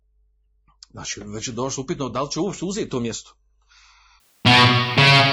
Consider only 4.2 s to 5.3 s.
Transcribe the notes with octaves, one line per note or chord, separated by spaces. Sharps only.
B2
C#3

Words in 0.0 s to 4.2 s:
Znači, već je došlo upitno da li će uopšte uzeti to mjesto.